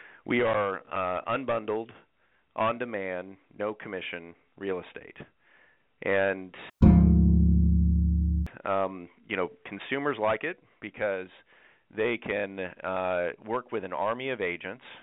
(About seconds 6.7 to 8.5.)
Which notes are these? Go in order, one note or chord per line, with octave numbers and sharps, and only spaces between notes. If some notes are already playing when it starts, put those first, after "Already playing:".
D2 G#2 F3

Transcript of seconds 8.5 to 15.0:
um, you know, consumers like it because they can uh, work with an army of agents,